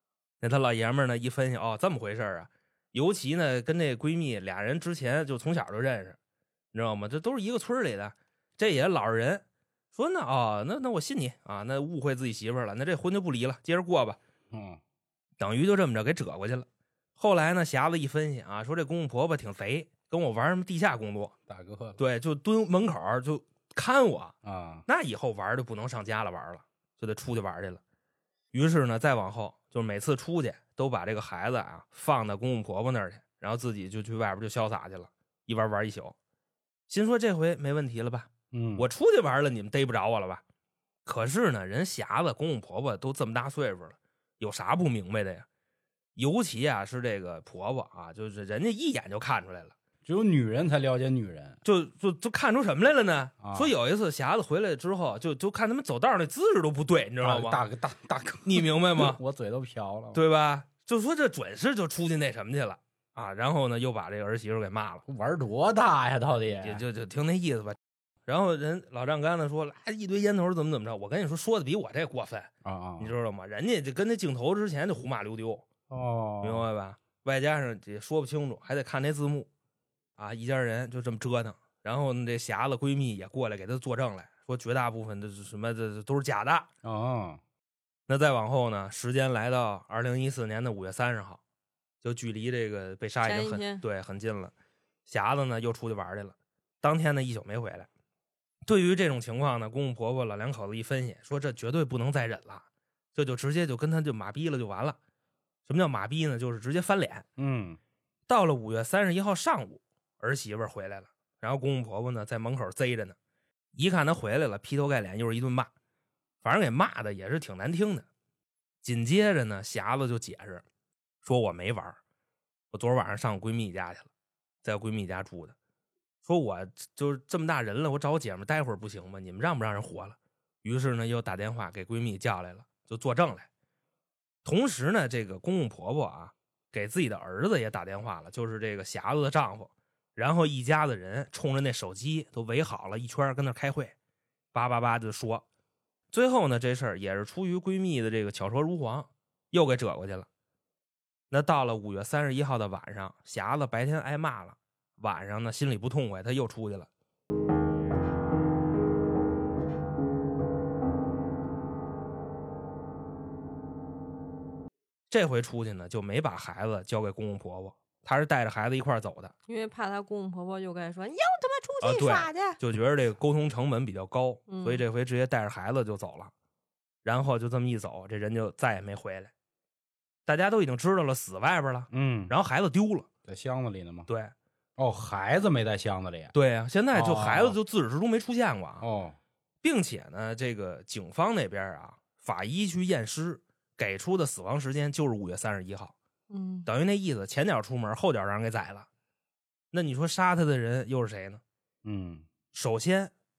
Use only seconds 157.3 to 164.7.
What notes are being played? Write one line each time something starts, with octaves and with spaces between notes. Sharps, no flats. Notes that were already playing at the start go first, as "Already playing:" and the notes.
Already playing: F1 D#3 G#3
D#2
F1
D#3
G#3
D#2
G1
C#3
G1
F2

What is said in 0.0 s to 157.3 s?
那她老爷们儿呢，一分析哦，这么回事儿啊。尤其呢，跟这闺蜜俩人之前就从小就认识，你知道吗？这都是一个村儿里的，这也老实人。说那哦，那那我信你啊，那误会自己媳妇儿了，那这婚就不离了，接着过吧。嗯，等于就这么着给折过去了。后来呢，匣子一分析啊，说这公公婆婆挺贼，跟我玩什么地下工作，大哥，对，就蹲门口就看我，啊，那以后玩就不能上家了玩了，就得出去玩去了。于是呢，再往后就是每次出去都把这个孩子啊放到公公婆婆那儿去，然后自己就去外边就潇洒去了，一玩玩一宿。心说这回没问题了吧？嗯，我出去玩了，你们逮不着我了吧？可是呢，人匣子公公婆婆都这么大岁数了，有啥不明白的呀？尤其啊是这个婆婆啊，就是人家一眼就看出来了。只有女人才了解女人就就就看出什么来了呢？啊说有一次匣子回来之后，就就看他们走道那姿势都不对，你知道吗？啊大哥大大哥，你明白吗？我嘴都瓢了，对吧？就说这准是就出去那什么去了啊，然后呢又把这个儿媳妇给骂了，玩多大呀？到底也就就听那意思吧。然后人老丈杆子说，啊，一堆烟头怎么怎么着？我跟你说，说的比我这过分，啊啊，你知道吗？人家就跟那镜头之前就胡骂溜丢，哦，明白吧？外加上也说不清楚，还得看那字幕啊。一家人就这么折腾，然后呢，这匣子闺蜜也过来给她作证来说，绝大部分的什么这这都是假的。哦，那再往后呢，时间来到二零一四年的五月三十号，就距离这个被杀已经很对很近了。匣子呢又出去玩去了，当天呢一宿没回来。对于这种情况呢，公公婆婆老两口子一分析，说这绝对不能再忍了，这就直接就跟他就马逼了就完了。什么叫马逼呢？就是直接翻脸。嗯，到了五月三十一号上午，儿媳妇回来了，然后公公婆婆呢在门口贼着呢。一看她回来了，劈头盖脸又是一顿骂，反正给骂的也是挺难听的。紧接着呢，匣子就解释说：“我没玩我昨晚上上我闺蜜家去了，在我闺蜜家住的。说我就是这么大人了，我找我姐们待会儿不行吗？你们让不让人活了？”于是呢，又打电话给闺蜜叫来了，就作证来。同时呢，这个公公婆婆啊，给自己的儿子也打电话了，就是这个匣子的丈夫。然后一家子人冲着那手机都围好了一圈，跟那开会，叭叭叭就说。最后呢，这事儿也是出于闺蜜的这个巧舌如簧，又给折过去了。那到了五月三十一号的晚上，霞子白天挨骂了，晚上呢心里不痛快，她又出去了。